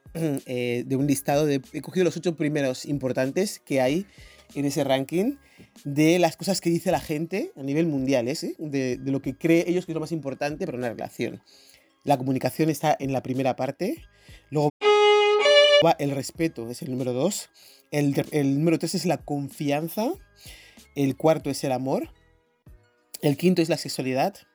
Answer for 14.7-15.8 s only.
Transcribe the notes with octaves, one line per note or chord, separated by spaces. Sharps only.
G#4
D5